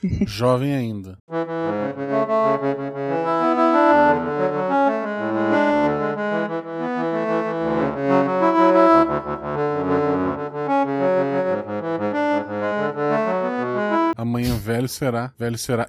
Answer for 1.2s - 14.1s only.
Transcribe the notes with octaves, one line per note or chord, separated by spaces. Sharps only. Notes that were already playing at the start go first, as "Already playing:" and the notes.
E3
E3
G#2
C#3
C#3
A3
A3
C#3
C#3
C#3
C#3
E3
E4
B3
E4
D4
E2
D3
D3
F#3
F#3
C#4
A3
G#3
A2
G#3
D4
D2
D3
G#3
G#3
E3
E3
E3
B3
E3
A3
E3
E3
D2
C#3
C#3
F#3
F#3
E4
F#3
E4
D2
D2
D2
D2
D3
F#2
D3
F#2
D2
D3
D3
C#4
C#3
F#3
C#3
F#3
G#2
G#2
E3
G#2
D4
G#2
G#2
G#3
D3
D3
A3
F#3
B3
B2
G#3
E4